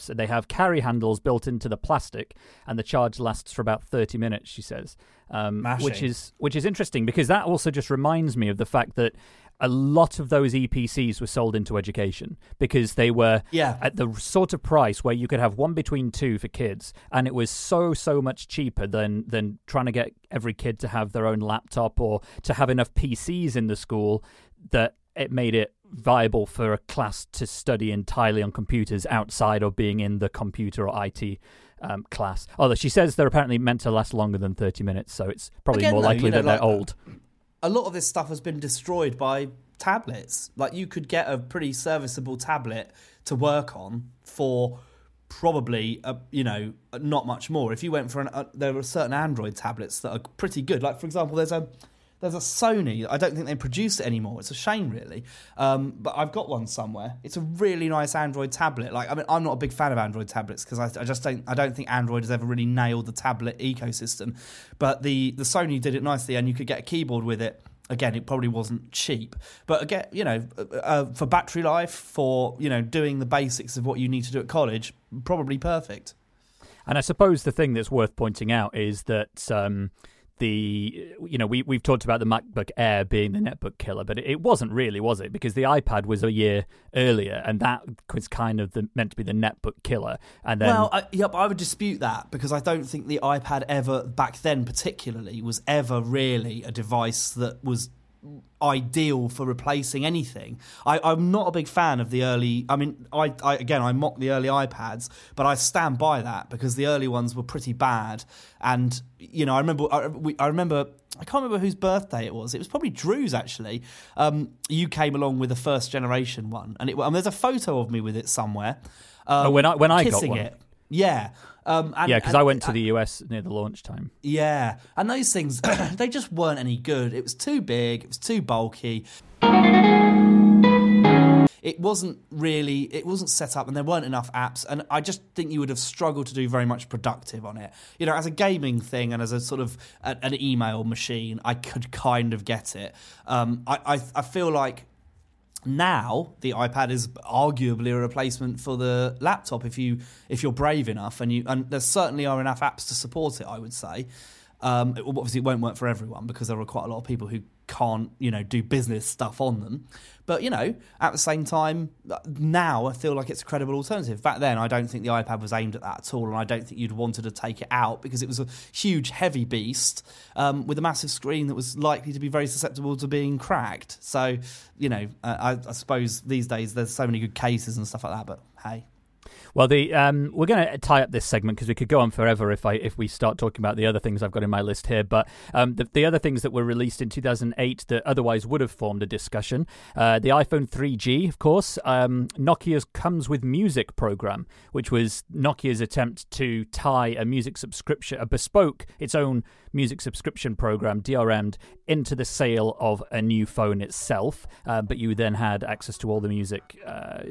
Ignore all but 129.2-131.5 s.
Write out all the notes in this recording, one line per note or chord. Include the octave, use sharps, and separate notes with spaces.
G#2 F3 A#3 A#4
F#4
F4
F#4
G#4
B4
D#3 F#3 C#4 G#4